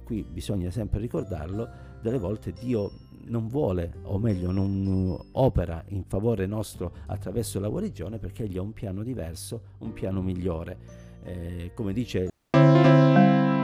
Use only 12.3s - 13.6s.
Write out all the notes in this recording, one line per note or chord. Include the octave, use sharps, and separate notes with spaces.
D3 C4 E4
F4
D3 C4 E4
G3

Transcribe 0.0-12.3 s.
qui bisogna sempre ricordarlo, delle volte Dio non vuole, o meglio non opera in favore nostro attraverso la guarigione perché egli ha un piano diverso, un piano migliore. Eh, come dice